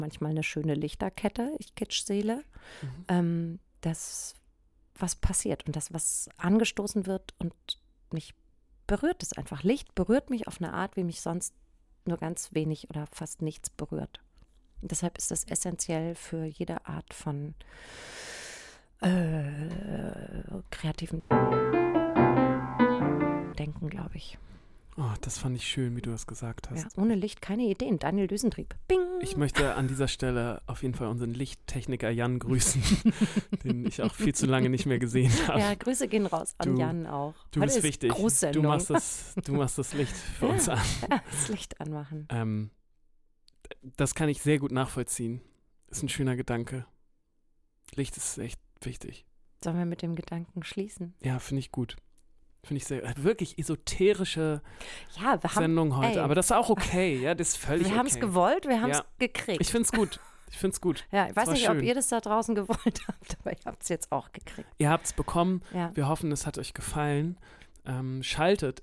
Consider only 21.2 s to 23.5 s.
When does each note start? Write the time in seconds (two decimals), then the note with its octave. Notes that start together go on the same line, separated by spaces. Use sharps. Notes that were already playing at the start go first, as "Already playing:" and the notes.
21.31 C2 B2 G3 A4
21.52 A4
21.73 F4
21.95 E4
22.15 C2 B2 G3 F4
22.36 C4
22.79 B3
23.00 F2 D3 F3
23.20 D4